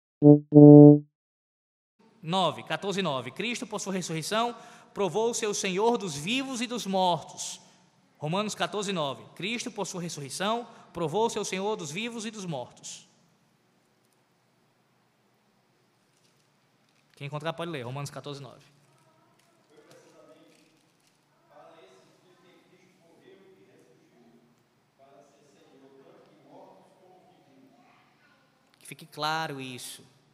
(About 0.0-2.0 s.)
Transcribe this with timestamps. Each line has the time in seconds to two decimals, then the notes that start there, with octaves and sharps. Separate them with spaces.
0.23 D3
0.54 D3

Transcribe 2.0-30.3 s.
9, 14, 9. Cristo, por sua ressurreição, provou ser o Senhor dos vivos e dos mortos. Romanos 14, 9. Cristo, por sua ressurreição, provou ser o Senhor dos vivos e dos mortos. Quem encontrar pode ler, Romanos 14, 9. Que fique claro isso.